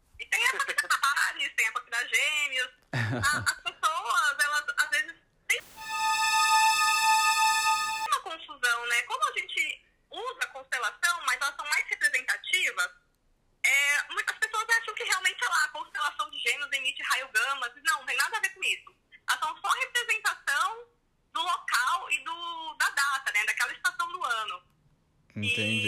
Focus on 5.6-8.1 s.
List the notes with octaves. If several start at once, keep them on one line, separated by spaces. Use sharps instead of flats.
A5 D#6 E7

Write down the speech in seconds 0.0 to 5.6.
e tem época que dá Ares, tem época que dá gêmeos. A- as pessoas, elas às vezes têm